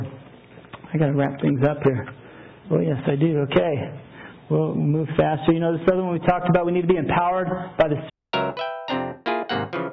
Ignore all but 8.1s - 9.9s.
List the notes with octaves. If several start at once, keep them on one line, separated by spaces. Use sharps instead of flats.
C#2 F#3 A#4 E5 F5 A#5
B4 E5 G5
F2 C3 C4 D4 A#5
A#3 E4 F4 G#4
G#1 G#2 C3 A#3 F#5
C#3 E3 F3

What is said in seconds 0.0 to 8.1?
I got to wrap things up here. Oh yes, I do. Okay. We'll move faster. You know, this other one we talked about, we need to be empowered by the